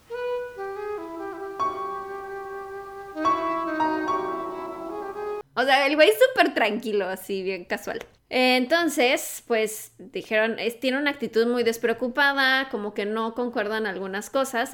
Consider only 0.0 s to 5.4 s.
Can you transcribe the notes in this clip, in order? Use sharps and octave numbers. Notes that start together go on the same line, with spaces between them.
A#4
B4
G4
G#4
E4
G4
E4
G4
C#6
D#4
E4 C#6
D#4
A#5
G4 C#6
E4
E4
E4
G#4
G4
G#4